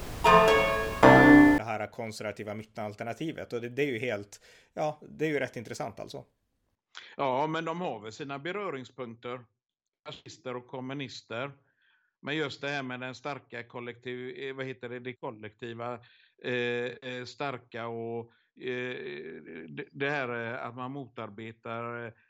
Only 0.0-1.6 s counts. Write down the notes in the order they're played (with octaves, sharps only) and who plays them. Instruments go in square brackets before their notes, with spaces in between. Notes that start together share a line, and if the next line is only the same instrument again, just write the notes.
[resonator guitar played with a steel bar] F3 A3 A#5
C#5
[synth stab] C2 [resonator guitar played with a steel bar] D4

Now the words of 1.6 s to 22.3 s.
det här konservativa mittenalternativet. Och det, det är ju helt, ja, det är ju rätt intressant alltså. Ja, men de har väl sina beröringspunkter, fascister och kommunister. Men just det här med den starka kollektiv, eh, vad heter det, det kollektiva, eh, eh starka och eh, det här eh, att man motarbetar